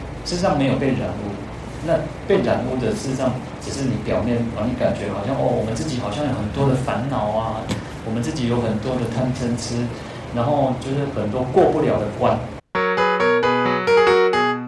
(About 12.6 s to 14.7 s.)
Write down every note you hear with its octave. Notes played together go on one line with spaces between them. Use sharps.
F#3 A#4 C#5
F#3 G#4 B4
B2 A#4 C#5
B2 G#4 B4
F#3
F#3 A#4
G#4
F#3 F#4 A#4
B2 G#4